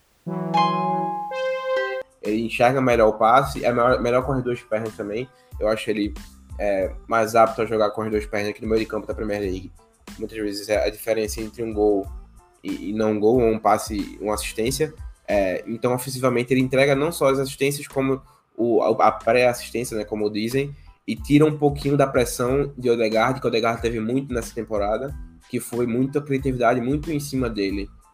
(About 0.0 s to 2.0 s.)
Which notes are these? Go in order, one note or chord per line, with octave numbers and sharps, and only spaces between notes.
E3 F#3
G#5 C6
C5
G4